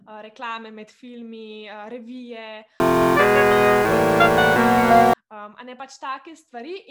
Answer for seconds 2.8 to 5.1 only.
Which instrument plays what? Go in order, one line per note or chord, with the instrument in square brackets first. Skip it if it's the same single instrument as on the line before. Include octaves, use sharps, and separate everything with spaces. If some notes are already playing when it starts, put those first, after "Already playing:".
Already playing: [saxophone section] C3 F3 A3
B2 G#3 D5
C#5
D#5
A2 E3 G3 A#3
F5
F#5
B2 F#3 A#3
F#5
F5